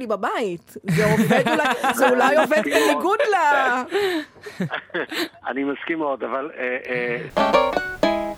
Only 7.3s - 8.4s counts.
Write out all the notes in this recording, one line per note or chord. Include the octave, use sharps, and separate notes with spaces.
G#3 A3 C#4 G4
C4 A#4 C#5 D5
F#4 F#5
G#3 E4 G#5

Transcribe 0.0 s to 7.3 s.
לי בבית. זה עובד אולי, זה אולי עובד בניגוד ל... אני מסכים מאוד, אבל אה,